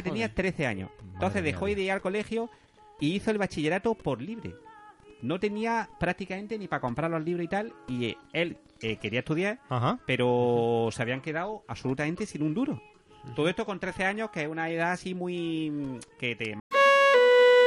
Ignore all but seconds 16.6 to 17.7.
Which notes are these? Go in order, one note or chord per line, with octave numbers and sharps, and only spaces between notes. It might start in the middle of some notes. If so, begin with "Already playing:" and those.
C#5
B4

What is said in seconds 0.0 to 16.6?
mía. tenía 13 años. Entonces mía, dejó tío. de ir al colegio y hizo el bachillerato por libre. No tenía prácticamente ni para comprar los libros y tal. Y eh, él eh, quería estudiar Ajá. pero se habían quedado absolutamente sin un duro. Todo esto con 13 años, que es una edad así muy... que te,